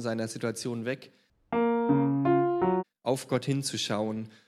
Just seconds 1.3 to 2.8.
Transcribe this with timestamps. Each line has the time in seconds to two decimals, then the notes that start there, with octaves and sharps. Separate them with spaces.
1.52 A#3
1.89 C#3
2.25 F4
2.62 F#3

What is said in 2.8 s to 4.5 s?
auf Gott hinzuschauen.